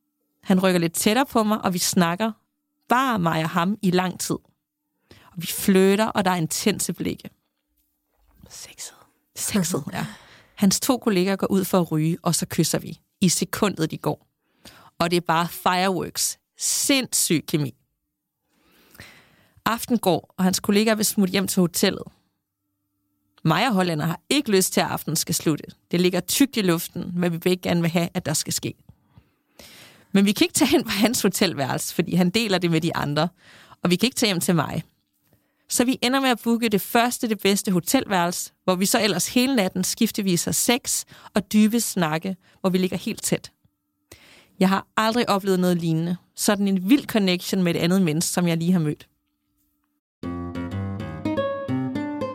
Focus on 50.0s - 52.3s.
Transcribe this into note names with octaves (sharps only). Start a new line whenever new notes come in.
F2
F2
G2
D#2
D#4
C#5
C3
D4
C5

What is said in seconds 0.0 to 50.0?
Han rykker lidt tættere på mig, og vi snakker, bare mig og ham, i lang tid. Og vi flytter, og der er intense blikke. Sexet. Sexet, ja. Hans to kollegaer går ud for at ryge, og så kysser vi. I sekundet, de går. Og det er bare fireworks. Sindssyg kemi. Aften går, og hans kollegaer vil smutte hjem til hotellet. Mig og Hollænder har ikke lyst til, at aftenen skal slutte. Det ligger tykt i luften, hvad vi begge gerne vil have, at der skal ske. Men vi kan ikke tage hen på hans hotelværelse, fordi han deler det med de andre, og vi kan ikke tage hjem til mig. Så vi ender med at booke det første, det bedste hotelværelse, hvor vi så ellers hele natten skiftevis har sex og dybe snakke, hvor vi ligger helt tæt. Jeg har aldrig oplevet noget lignende. Sådan en vild connection med et andet menneske, som jeg lige har mødt.